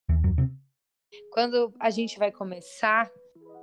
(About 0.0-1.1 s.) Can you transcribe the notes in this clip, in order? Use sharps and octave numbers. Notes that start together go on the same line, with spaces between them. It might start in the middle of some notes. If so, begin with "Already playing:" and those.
D#2 E3
F#2 F#3
C3 C4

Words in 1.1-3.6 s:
quando a gente vai começar